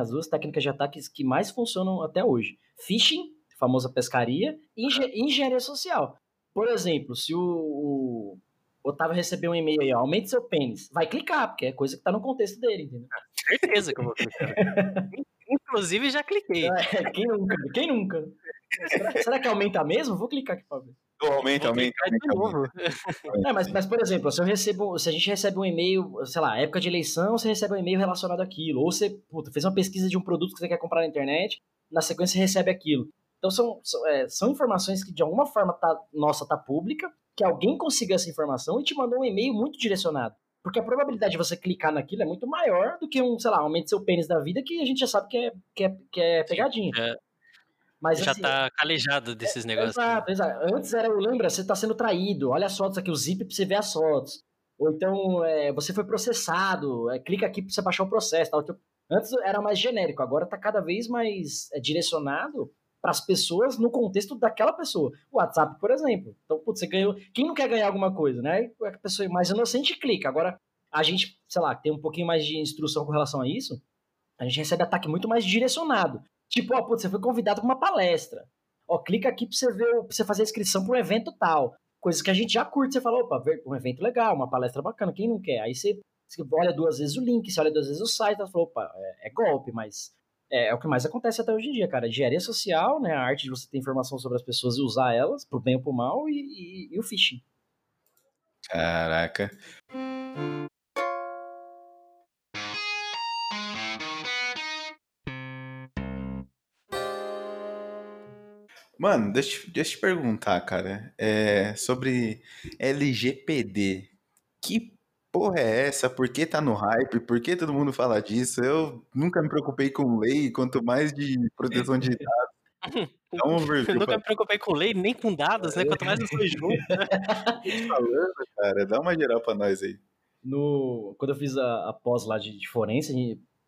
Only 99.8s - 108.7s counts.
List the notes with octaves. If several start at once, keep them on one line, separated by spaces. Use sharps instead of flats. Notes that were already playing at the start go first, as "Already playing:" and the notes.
C4
D3 F4
F4 C#5
G#2
G#4
A#5
G#3
A2
D#3
B3
D#4
C3
C2
G#3 D4 F4 G4 C5 D#5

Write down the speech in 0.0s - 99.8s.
As duas técnicas de ataques que mais funcionam até hoje. Phishing, famosa pescaria, e engen- engenharia social. Por exemplo, se o, o Otávio receber um e-mail aí, ó, aumente seu pênis, vai clicar, porque é coisa que tá no contexto dele, entendeu? Certeza que eu vou clicar. Inclusive, já cliquei. É, quem nunca? Quem nunca? Será, será que aumenta mesmo? Vou clicar aqui pra ver. Aumenta, aumenta, aumenta, aumenta. novo. É, mas, mas, por exemplo, se eu recebo, se a gente recebe um e-mail, sei lá, época de eleição, você recebe um e-mail relacionado àquilo. Ou você, puta, fez uma pesquisa de um produto que você quer comprar na internet, na sequência você recebe aquilo. Então são, são, é, são informações que de alguma forma tá, nossa, tá pública, que alguém conseguiu essa informação e te mandou um e-mail muito direcionado. Porque a probabilidade de você clicar naquilo é muito maior do que um, sei lá, aumente seu pênis da vida, que a gente já sabe que é, que é, que é pegadinha. É. Mas, Já assim, tá calejado desses negócios. Exato, exato. Antes era, lembra, você tá sendo traído, olha as fotos aqui, o zip pra você ver as fotos. Ou então, é, você foi processado, é, clica aqui pra você baixar o processo. Tal. Antes era mais genérico, agora tá cada vez mais é, direcionado para as pessoas no contexto daquela pessoa. O WhatsApp, por exemplo. Então, putz, você ganhou. Quem não quer ganhar alguma coisa, né? A pessoa mais inocente clica. Agora, a gente, sei lá, tem um pouquinho mais de instrução com relação a isso, a gente recebe ataque muito mais direcionado. Tipo, ó, putz, você foi convidado para uma palestra. ó, clica aqui pra você ver, pra você fazer a inscrição para um evento tal. Coisas que a gente já curte, você fala, opa, um evento legal, uma palestra bacana, quem não quer? Aí você, você olha duas vezes o link, você olha duas vezes o site, você fala, opa, é, é golpe, mas é, é o que mais acontece até hoje em dia, cara. Engenharia social, né, a arte de você ter informação sobre as pessoas e usar elas, pro bem ou pro mal, e, e- e o phishing. Caraca.